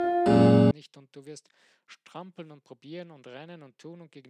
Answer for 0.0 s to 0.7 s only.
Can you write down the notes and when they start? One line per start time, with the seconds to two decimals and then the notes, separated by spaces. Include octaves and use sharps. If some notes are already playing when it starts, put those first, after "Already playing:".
Already playing: F4
0.26 F#2 A#2 G#3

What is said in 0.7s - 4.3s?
nicht? Und du wirst strampeln und probieren und rennen und tun und gegen